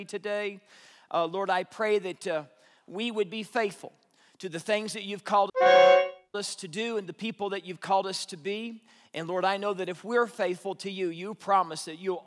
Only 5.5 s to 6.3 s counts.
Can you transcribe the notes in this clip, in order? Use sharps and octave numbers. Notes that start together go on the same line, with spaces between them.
F#4 C5 C#5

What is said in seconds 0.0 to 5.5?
today. Uh, Lord, I pray that uh, we would be faithful to the things that you've called